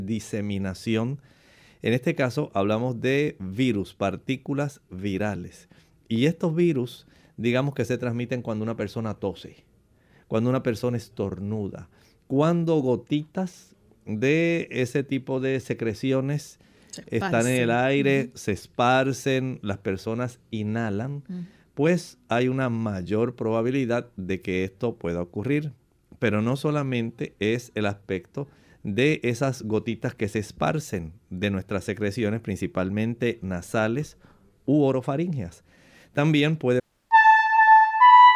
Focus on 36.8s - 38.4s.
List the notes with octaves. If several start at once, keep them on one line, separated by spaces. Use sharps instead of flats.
A5
A5
B5